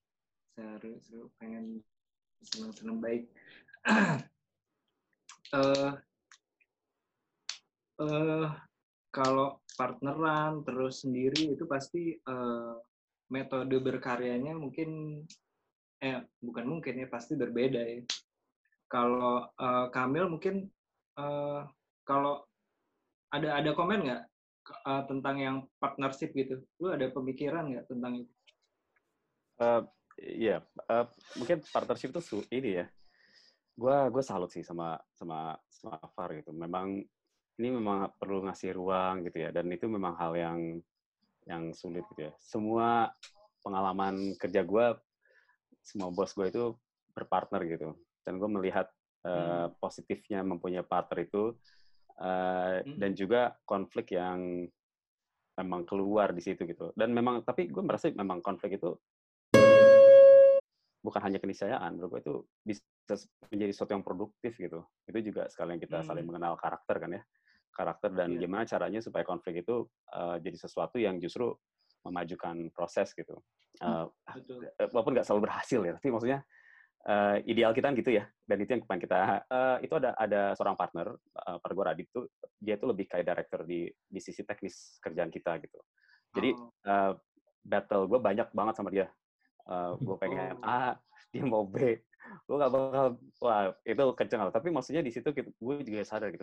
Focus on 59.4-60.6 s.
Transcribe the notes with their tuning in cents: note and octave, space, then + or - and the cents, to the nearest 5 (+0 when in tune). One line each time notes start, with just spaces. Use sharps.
C#5 -20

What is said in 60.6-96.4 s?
bukan hanya keniscayaan, menurut gue itu bisa menjadi sesuatu yang produktif gitu. Itu juga sekalian kita Hmm. saling mengenal karakter kan ya, karakter dan Iya. gimana caranya supaya konflik itu uh, jadi sesuatu yang justru memajukan proses gitu. Uh, Betul. eh, walaupun nggak selalu berhasil ya, tapi maksudnya uh, ideal kita gitu ya. Dan itu yang pengen kita. uh, itu ada ada seorang partner, uh, partner gue Radit tuh, dia tuh lebih kayak director di di sisi teknis kerjaan kita gitu. Jadi uh, battle gue banyak banget sama dia. Uh, gue pengen Oh. A, dia mau B. Gue gak bakal, wah itu kenceng lah. Tapi maksudnya di situ gue juga sadar gitu.